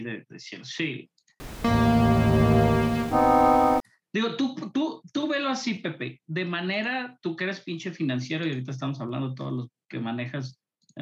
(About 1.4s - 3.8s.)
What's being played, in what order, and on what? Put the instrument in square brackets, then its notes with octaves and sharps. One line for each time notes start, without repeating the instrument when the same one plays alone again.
[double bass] A1 D#2 [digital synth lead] A#3
[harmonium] B3 C4 D#4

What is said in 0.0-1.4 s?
de, de decir, sí.